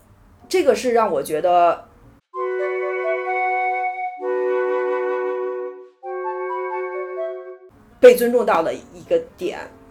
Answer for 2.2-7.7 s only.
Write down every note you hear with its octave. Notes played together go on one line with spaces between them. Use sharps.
F#4 B4 C6
D5
D5
E5
F#5
D4 F#4 B4
F#4 C5 G5
A5
B5
A5
D5
E5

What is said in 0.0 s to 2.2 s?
这个是让我觉得